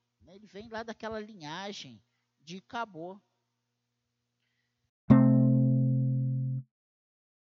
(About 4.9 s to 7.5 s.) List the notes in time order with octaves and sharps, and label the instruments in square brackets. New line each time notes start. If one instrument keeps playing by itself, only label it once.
[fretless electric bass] C3 A3 C4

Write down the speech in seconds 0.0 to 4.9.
né, ele vem lá daquela linhagem de Cabô.